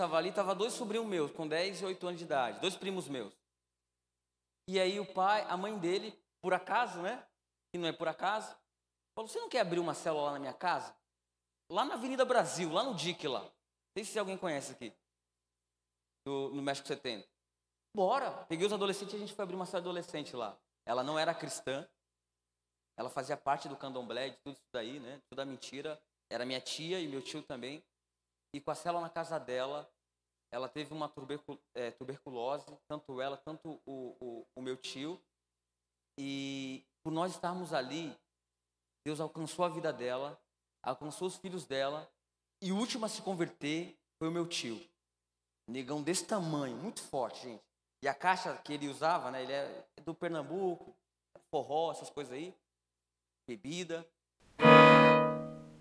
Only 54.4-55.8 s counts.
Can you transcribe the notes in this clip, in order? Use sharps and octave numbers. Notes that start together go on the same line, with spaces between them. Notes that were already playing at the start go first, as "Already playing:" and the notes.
D#3 A#3 C#4 B4 D#5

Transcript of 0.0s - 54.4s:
estavam ali, estavam dois sobrinhos meus, com 10 e 8 anos de idade, dois primos meus. E aí o pai, a mãe dele, por acaso, né? Que não é por acaso, falou: Você não quer abrir uma célula lá na minha casa? Lá na Avenida Brasil, lá no DIC lá. Não sei se alguém conhece aqui. Do, no México 70. Bora! Peguei os adolescentes e a gente foi abrir uma sala adolescente lá. Ela não era cristã. Ela fazia parte do candomblé, de tudo isso daí, né? Tudo a mentira. Era minha tia e meu tio também. E com a célula na casa dela, ela teve uma é, tuberculose, tanto ela, tanto o, o, o meu tio. E por nós estarmos ali, Deus alcançou a vida dela, alcançou os filhos dela e o último a se converter foi o meu tio. Negão desse tamanho, muito forte, gente. E a caixa que ele usava, né? Ele é do Pernambuco, forró, essas coisas aí, bebida.